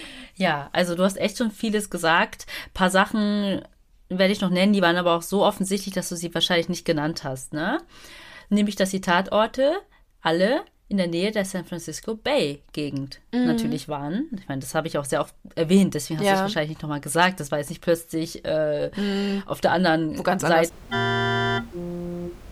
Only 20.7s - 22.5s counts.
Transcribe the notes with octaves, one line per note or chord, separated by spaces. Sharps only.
A#2 G4 F5 B5 G6 A6
F3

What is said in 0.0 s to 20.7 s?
Ja, also du hast echt schon vieles gesagt. Ein paar Sachen werde ich noch nennen, die waren aber auch so offensichtlich, dass du sie wahrscheinlich nicht genannt hast, ne? Nämlich, dass die Tatorte alle in der Nähe der San Francisco Bay Gegend natürlich waren. Ich meine, das habe ich auch sehr oft erwähnt, deswegen hast du Ja. es wahrscheinlich nicht nochmal gesagt. Das war jetzt nicht plötzlich äh, auf der anderen ganz anders.